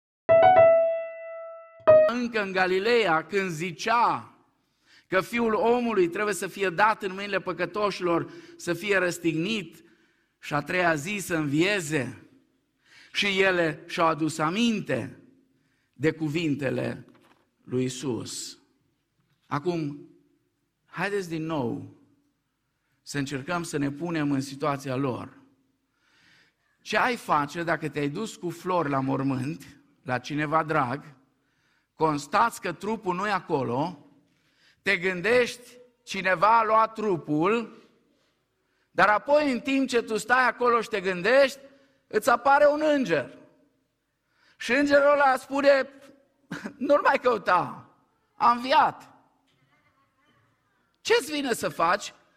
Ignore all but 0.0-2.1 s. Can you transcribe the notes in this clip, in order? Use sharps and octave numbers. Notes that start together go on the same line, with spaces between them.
E5
F#5
E5
D#5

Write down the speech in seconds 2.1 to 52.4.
încă în Galileea, când zicea că fiul omului trebuie să fie dat în mâinile păcătoșilor, să fie răstignit și a treia zi să învieze. Și ele și-au adus aminte de cuvintele lui Isus. Acum, haideți din nou să încercăm să ne punem în situația lor. Ce ai face dacă te-ai dus cu flori la mormânt, la cineva drag, constați că trupul nu e acolo, te gândești, cineva a luat trupul, dar apoi în timp ce tu stai acolo și te gândești, îți apare un înger. Și îngerul ăla spune, nu-l mai căuta, a înviat. Ce-ți vine să faci